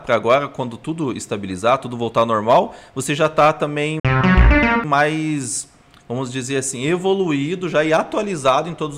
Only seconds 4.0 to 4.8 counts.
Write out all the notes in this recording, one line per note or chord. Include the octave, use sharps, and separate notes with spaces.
C3
F#3
A#1
D4
A#3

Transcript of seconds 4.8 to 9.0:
mais, vamos dizer assim, evoluído já e atualizado em todos